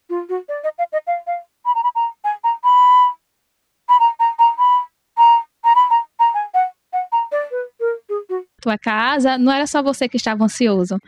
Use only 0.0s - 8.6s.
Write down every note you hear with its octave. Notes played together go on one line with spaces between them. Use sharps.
F4
F#4
D5
D#5
F5
D#5
F5
F5
B5
A#5
B5
A#5
G#5
A#5
B5
B5
A#5
A#5
A#5
B5
A#5
A#5
B5
A#5
A#5
G#5
F#5
F#5
A#5
D5
B4
A#4
G#4
F#4